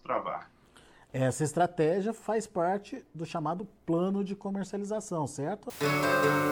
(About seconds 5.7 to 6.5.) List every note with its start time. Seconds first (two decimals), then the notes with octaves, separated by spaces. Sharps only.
5.81 D3 F#3 C#5
6.02 G2 C5
6.23 D3 F#3